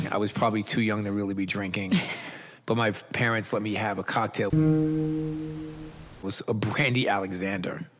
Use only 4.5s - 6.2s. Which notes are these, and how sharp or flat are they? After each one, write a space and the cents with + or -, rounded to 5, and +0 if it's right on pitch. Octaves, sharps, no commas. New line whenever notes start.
D#3 +0